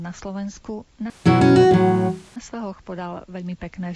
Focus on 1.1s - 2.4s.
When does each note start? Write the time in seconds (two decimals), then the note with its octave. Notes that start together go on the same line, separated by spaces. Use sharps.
1.26 B2 F#3 E4
1.41 C#4
1.56 F#4
1.71 A2 F#3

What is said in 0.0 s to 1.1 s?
na Slovensku, na